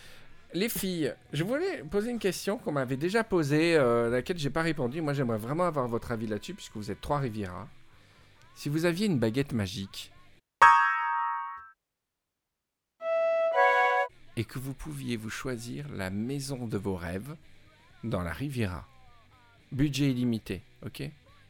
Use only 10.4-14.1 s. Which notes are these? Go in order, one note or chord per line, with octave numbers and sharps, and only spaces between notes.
A#5 C#6 D#6 E6 G6 G#6
E5
B4 C#5 F#5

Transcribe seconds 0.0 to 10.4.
Les filles, je voulais poser une question qu'on m'avait déjà posée, euh, à laquelle j'ai pas répondu. Moi, j'aimerais vraiment avoir votre avis là-dessus, puisque vous êtes trois Riviera. Si vous aviez une baguette magique